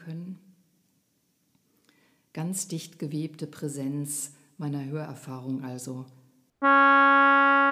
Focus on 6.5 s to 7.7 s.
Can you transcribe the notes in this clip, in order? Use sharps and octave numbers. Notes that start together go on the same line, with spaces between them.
C#4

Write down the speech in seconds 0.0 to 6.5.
können ganz dicht gewebte Präsenz meiner Hörerfahrung also,